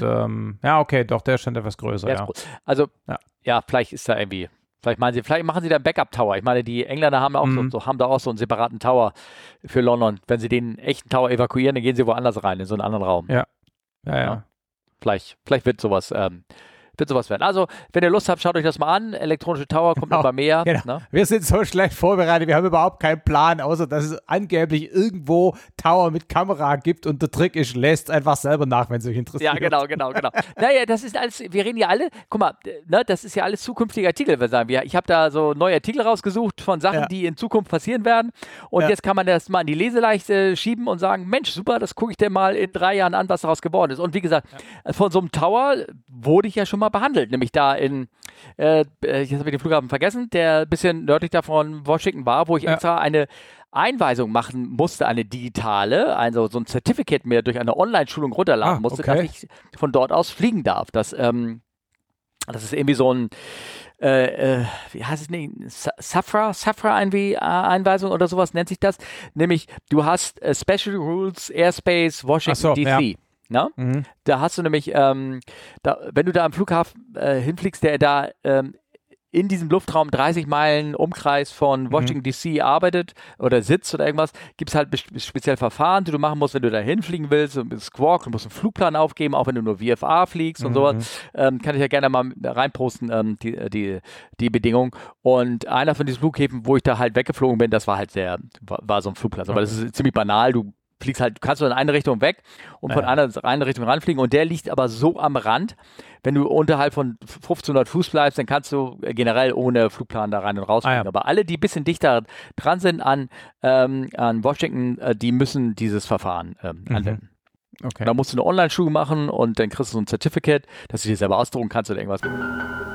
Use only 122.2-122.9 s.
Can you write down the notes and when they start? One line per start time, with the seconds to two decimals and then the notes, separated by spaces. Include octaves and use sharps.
122.23 E2 B2 G#3 F#6
122.41 F6
122.60 F#6
122.79 G#3